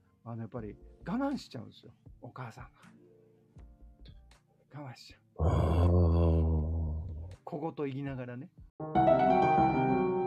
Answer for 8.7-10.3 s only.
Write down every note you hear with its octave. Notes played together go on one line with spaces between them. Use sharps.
D#3
C2 F#5
C3 E5
F#5
F#3 G5
D#3 G5
C2
C3
F#3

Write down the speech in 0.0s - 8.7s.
あのやっぱり我慢しちゃうんですよ、お母さんが。我慢しちゃう。小言言いながらね、